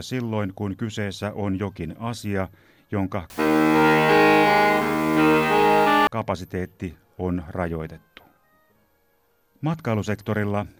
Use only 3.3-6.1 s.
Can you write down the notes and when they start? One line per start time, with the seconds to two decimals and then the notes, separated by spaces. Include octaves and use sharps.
3.38 D#2
3.74 D#3
4.09 G#3
4.44 D#2
4.81 D#2
5.16 D#3
5.50 G#3
5.87 D4